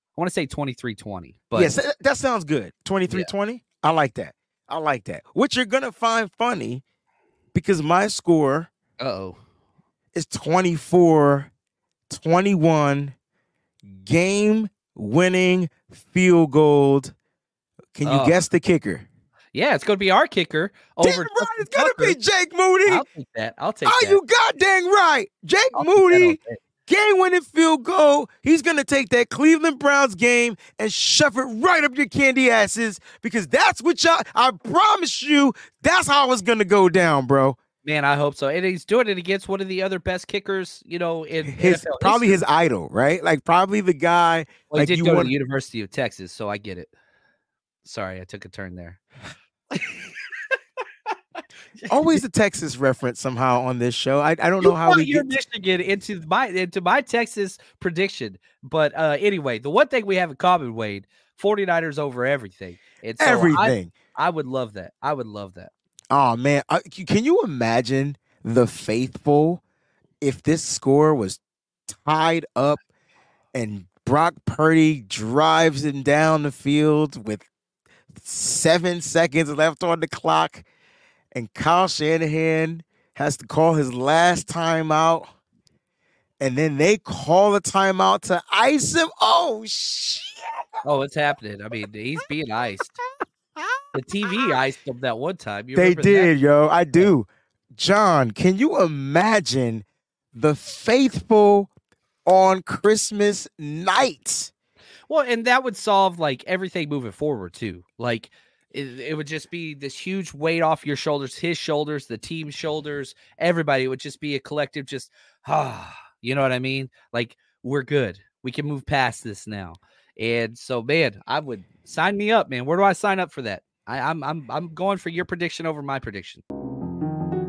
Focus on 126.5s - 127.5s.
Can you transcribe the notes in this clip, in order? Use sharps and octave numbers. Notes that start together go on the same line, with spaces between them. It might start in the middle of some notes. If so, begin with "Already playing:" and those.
Already playing: C#2 D#4 F#4
C3
F2
D#3
F2
F#4